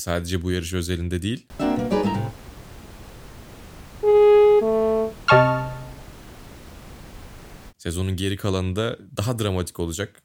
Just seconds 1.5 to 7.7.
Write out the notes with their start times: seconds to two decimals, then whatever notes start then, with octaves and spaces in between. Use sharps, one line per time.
1.59 A#3 C4 D4 F#4 E5
1.76 B2 A#3
1.91 D#4 G#4 B4 C#5 D5
2.02 D#2 G#3 A3 E4 A#5
2.14 A2 C3
4.04 G#4
4.61 A3
5.28 C3 D#5 A5 C#6 F6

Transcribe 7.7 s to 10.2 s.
Sezonun geri kalanında daha dramatik olacak.